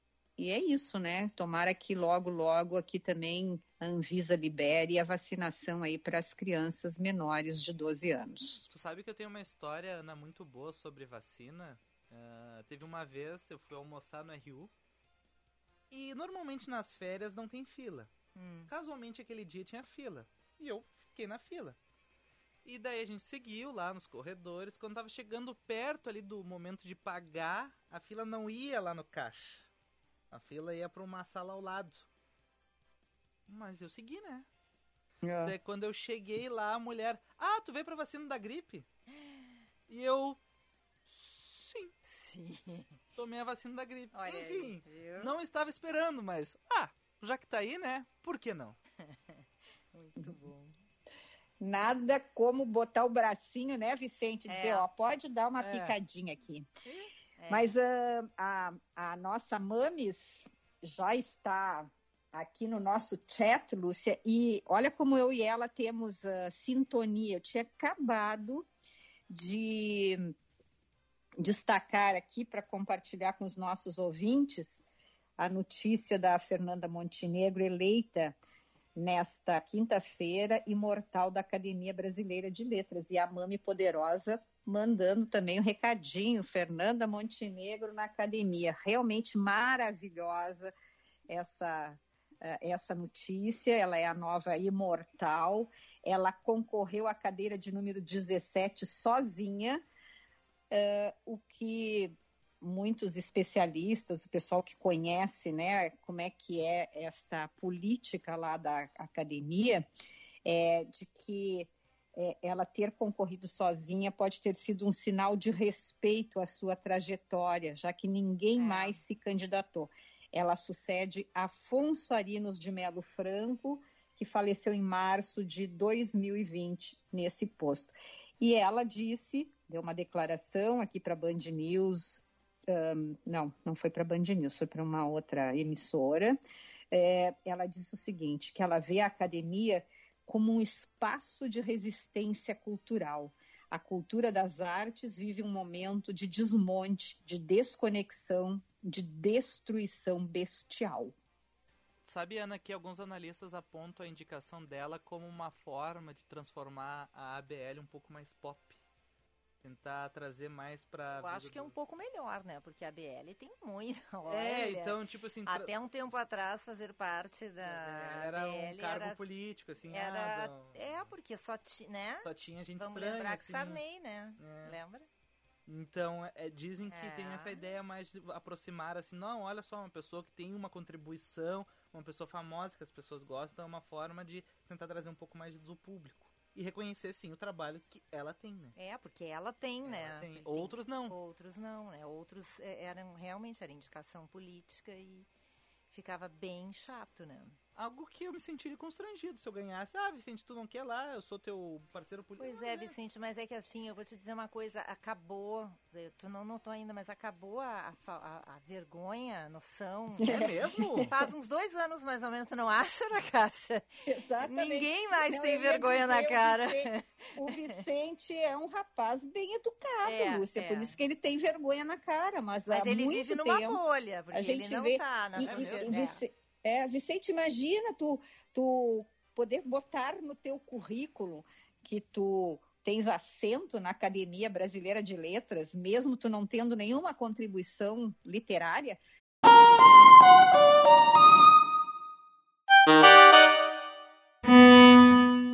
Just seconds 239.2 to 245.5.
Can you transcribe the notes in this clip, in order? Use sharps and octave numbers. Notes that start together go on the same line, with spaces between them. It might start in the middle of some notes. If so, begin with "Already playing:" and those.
A#4
C6
F#5
D5
A#5
D#6
G5
D#3
G4 D5 F#5
D#4 D5 F#5
B3